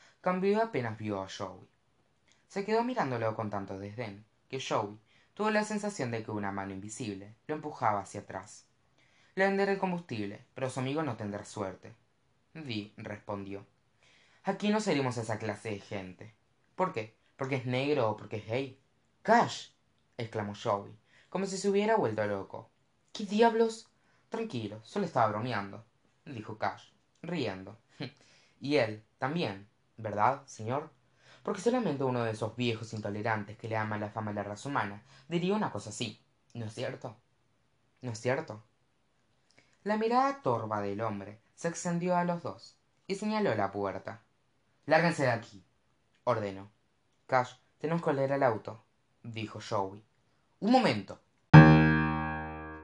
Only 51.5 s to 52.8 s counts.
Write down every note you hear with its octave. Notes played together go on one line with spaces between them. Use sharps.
D#2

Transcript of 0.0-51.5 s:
cambió apenas vio a jowy se quedó mirándolo con tanto desdén que jowy tuvo la sensación de que una mano invisible. Lo empujaba hacia atrás. Le venderé el combustible pero su amigo no tendrá suerte. Di respondió. Aquí no seríamos esa clase de gente. Por qué porque es negro o porque es gay cash exclamó jowy como si se hubiera vuelto loco. Qué diablos tranquilo sólo estaba bromeando dijo cash riendo. Y él también verdad señor porque solamente uno de esos viejos intolerantes que le aman la fama de la raza humana diría una cosa así no es cierto no es cierto la mirada torva del hombre se extendió a los dos y señaló la puerta. Lárguense de aquí ordenó. Cash tenemos que leer al auto dijo jowy un momento